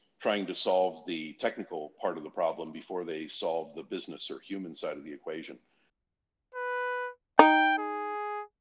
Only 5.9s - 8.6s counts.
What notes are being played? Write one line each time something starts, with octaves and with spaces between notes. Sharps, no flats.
B4
D#4 G5
G#4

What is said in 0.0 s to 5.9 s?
trying to solve the technical part of the problem before they solve the business or human side of the equation,